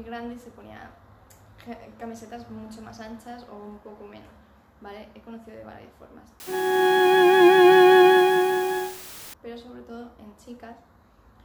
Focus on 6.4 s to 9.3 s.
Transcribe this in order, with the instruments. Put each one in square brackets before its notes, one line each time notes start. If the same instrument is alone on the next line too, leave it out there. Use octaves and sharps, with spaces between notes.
[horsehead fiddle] F#4 G#5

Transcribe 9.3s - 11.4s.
pero sobre todo en chicas